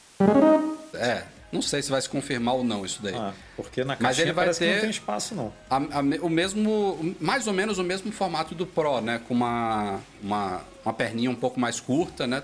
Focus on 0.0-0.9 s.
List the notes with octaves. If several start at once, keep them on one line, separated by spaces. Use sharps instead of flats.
G3
G#3
C#4
D#4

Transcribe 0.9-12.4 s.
quiser. É, não sei se vai se confirmar ou não isso daí. Ah, porque na Mas caixinha ele vai ter- não tem espaço, não. A- a o mesmo, mais ou menos o mesmo formato do Pro, né? Com uma, uma, uma perninha um pouco mais curta, né?